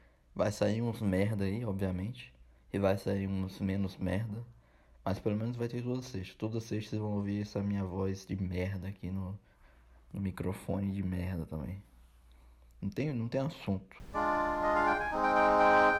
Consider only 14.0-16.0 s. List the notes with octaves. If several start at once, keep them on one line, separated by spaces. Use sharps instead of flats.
G#3 D4 F4 D5
D#5
F5
G5
G#5
G#3 C4 D#4
G5
G5
G5